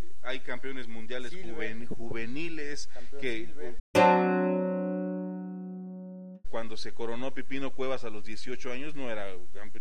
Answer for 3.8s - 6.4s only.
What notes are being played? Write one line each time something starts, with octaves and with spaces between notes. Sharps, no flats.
F#3 C4 D4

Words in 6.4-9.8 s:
cuando se coronó Pipino Cuevas a los 18 años no era